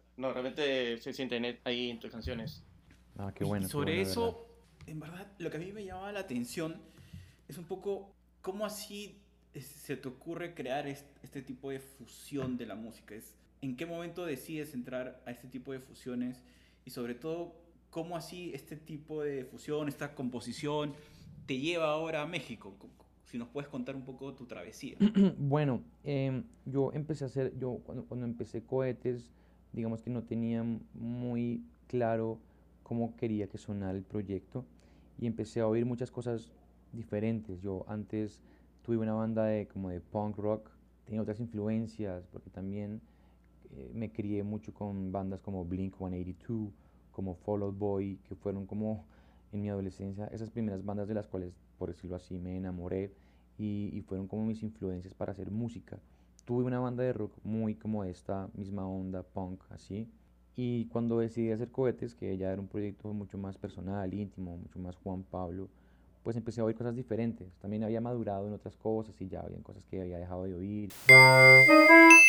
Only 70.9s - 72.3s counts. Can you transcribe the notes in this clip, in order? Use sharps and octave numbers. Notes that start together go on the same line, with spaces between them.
C3 C7
D4 D#4 D#5
E4
E7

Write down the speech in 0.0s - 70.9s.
No, realmente se siente ahí en tus canciones. Ah, qué bueno. Y sobre eso, en verdad, lo que a mí me llamaba la atención es un poco cómo así se te ocurre crear este tipo de fusión de la música. Es, ¿En qué momento decides entrar a este tipo de fusiones? Y sobre todo, ¿cómo así este tipo de fusión, esta composición, te lleva ahora a México? si nos puedes contar un poco tu travesía. bueno, em, yo empecé a hacer, yo cuando, cuando empecé cohetes, digamos que no tenía muy claro cómo quería que sonara el proyecto y empecé a oír muchas cosas diferentes. Yo antes tuve una banda de como de punk rock, tenía otras influencias porque también eh, me crié mucho con bandas como Blink 182, como Fall Out Boy, que fueron como en mi adolescencia esas primeras bandas de las cuales, por decirlo así, me enamoré y, y fueron como mis influencias para hacer música. Tuve una banda de rock muy como esta misma onda, punk, así. Y cuando decidí hacer cohetes, que ya era un proyecto mucho más personal, íntimo, mucho más Juan Pablo, pues empecé a oír cosas diferentes. También había madurado en otras cosas y ya habían cosas que había dejado de oír